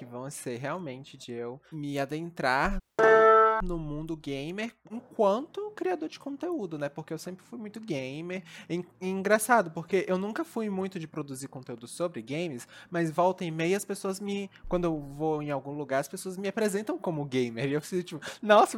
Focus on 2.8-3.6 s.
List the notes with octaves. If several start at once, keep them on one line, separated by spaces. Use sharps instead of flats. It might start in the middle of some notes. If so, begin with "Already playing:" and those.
A3 A4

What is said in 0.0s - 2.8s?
vão ser realmente de eu me adentrar